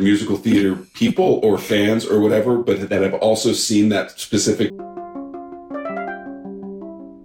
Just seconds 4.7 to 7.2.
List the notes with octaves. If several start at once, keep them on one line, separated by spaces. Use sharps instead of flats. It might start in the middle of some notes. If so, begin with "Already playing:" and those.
Already playing: G3
F4
F4
C#4
F4
F4
C#4 D5
G3 E5
F5
F4 G5
C#4
G3
G3
E4
C#4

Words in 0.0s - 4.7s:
musical theater people or fans or whatever, but that have also seen that specific